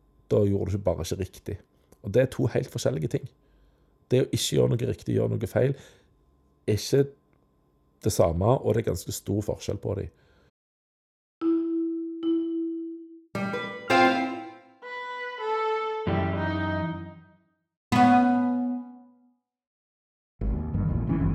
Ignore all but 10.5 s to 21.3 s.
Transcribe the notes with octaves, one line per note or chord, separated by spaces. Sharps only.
E4
E4
G3
B4
C4 F4 C5 F5 G5
E4
B4
A4
F#2 E3 G3
D#4
B3 C#4
G#1
D#2
G1 G2 D#3
E1 A1 D#2 A#2
F1 D#3 E3 C#4
G1 G2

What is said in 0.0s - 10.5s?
Da gjorde du ikke bare ikke riktig. Og det er to helt forskjellige ting. Det å ikke gjøre noe riktig, gjøre noe feil, er ikke det samme, og det er ganske stor forskjell på dem